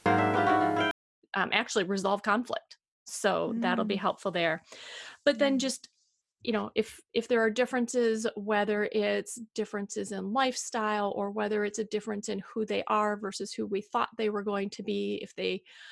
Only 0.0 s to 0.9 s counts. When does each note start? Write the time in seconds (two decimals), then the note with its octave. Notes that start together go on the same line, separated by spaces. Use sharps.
0.06 G#2 F#3 A#3 C5
0.18 D4 E5
0.34 F4 G4 B4
0.47 G#2 E4 F#4
0.61 F3
0.76 E4 F5 G5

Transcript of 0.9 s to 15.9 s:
um, actually resolve conflict so mm. that'll be mm. helpful there but then just you know if if there are differences whether it's differences in lifestyle or whether it's a difference in who they are versus who we thought they were going to be if they